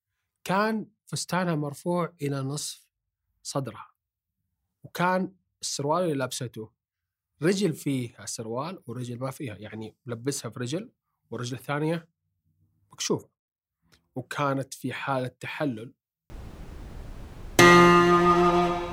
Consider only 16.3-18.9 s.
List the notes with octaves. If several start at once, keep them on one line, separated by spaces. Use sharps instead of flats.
F3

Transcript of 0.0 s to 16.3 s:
كان فستانها مرفوع إلى نصف صدرها وكان السروال اللي لابسته رجل فيه السروال ورجل ما فيها يعني ملبسها في رجل والرجل الثانية مكشوفة. وكانت في حالة تحلل